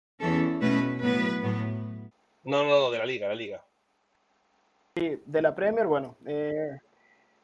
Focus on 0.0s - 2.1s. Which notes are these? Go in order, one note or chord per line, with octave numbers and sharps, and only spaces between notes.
E2 E3 C#4 A4
B2 A3 C#4 B4
A2 F#3 B3 B4
A2 F#3 B3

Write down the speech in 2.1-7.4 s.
No, no, no, de la liga, la liga. Sí, de la Premier, bueno. eh,